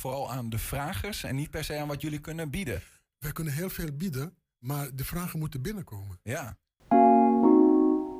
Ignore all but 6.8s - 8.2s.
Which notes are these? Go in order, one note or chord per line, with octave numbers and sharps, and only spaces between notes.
A#3 C#4 F#4 F5 G#5
C4 D#4 F#4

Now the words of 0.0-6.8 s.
vooral aan de vragers en niet per se aan wat jullie kunnen bieden. Wij kunnen heel veel bieden, maar de vragen moeten binnenkomen. Ja,